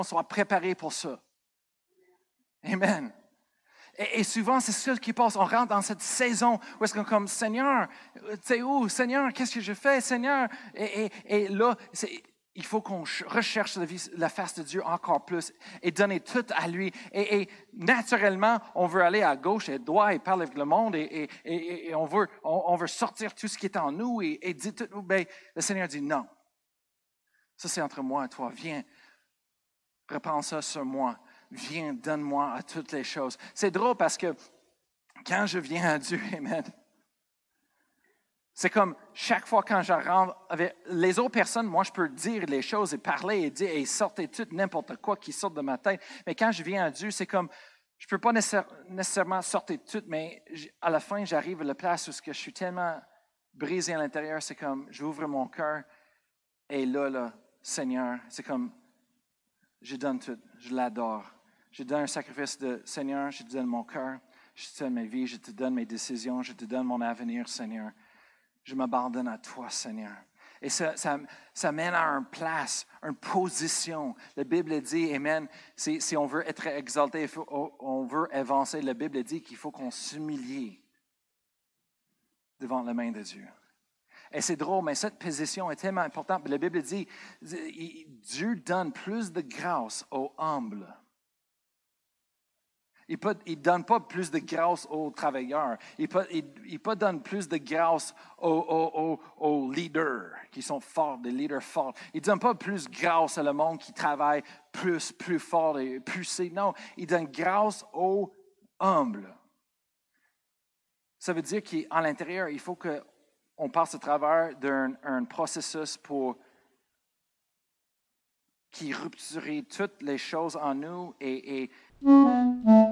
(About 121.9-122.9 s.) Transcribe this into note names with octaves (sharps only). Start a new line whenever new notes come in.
C#4
B3
A3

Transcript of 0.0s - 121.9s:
soit préparé pour ça. Amen. Et, souvent, c'est ce qui passe. On rentre dans cette saison où est-ce qu'on comme Seigneur, tu sais où, Seigneur, qu'est-ce que je fais, Seigneur? Et, et, là, il faut qu'on recherche la, face de Dieu encore plus et donner tout à lui. Et, naturellement, on veut aller à gauche et à droite et parler avec le monde et, et on, veut, on, veut sortir tout ce qui est en nous et, et dit tout. Ben, le Seigneur dit non. Ça, c'est entre moi et toi. Viens, reprends ça sur moi viens, donne-moi à toutes les choses. C'est drôle parce que quand je viens à Dieu, Amen, c'est comme chaque fois quand je rentre avec les autres personnes, moi je peux dire les choses et parler et dire et sortir tout n'importe quoi qui sort de ma tête. Mais quand je viens à Dieu, c'est comme je peux pas nécessairement sortir tout, mais à la fin j'arrive à la place où je suis tellement brisé à l'intérieur, c'est comme j'ouvre mon cœur et là, là, Seigneur, c'est comme je donne tout, je l'adore. Je donne un sacrifice de Seigneur, je te donne mon cœur, je te donne ma vie, je te donne mes décisions, je te donne mon avenir, Seigneur. Je m'abandonne à toi, Seigneur. Et ça, ça, mène à une place, une position. La Bible dit, Amen, si, si on veut être exalté, on veut avancer, la Bible dit qu'il faut qu'on s'humilie devant la main de Dieu. Et c'est drôle, mais cette position est tellement importante. La Bible dit, Dieu donne plus de grâce aux humbles il ne donne pas plus de grâce aux travailleurs. Il ne pas donne plus de grâce aux, leaders qui sont forts, des leaders forts. Il ne donne pas plus grâce à le monde qui travaille plus, plus fort et plus. Non, il donne grâce aux humbles. Ça veut dire qu'à l'intérieur, il faut qu'on passe à travers d'un processus pour qui rupturer toutes les choses en nous et